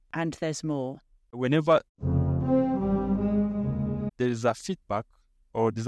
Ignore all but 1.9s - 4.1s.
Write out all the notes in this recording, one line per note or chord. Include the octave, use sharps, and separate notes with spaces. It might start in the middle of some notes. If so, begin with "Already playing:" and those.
F1 F2 C#3
C4
G#1 G2 G3
G#3
F1 D#2 C#3 G#3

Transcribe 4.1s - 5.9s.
there is a feedback or there's